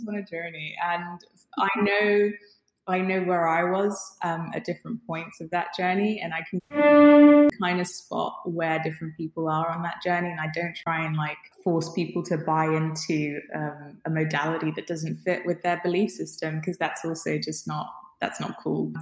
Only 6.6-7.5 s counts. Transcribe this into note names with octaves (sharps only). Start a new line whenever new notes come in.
D4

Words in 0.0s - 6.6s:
On a journey, and I know I know where I was um, at different points of that journey, and I can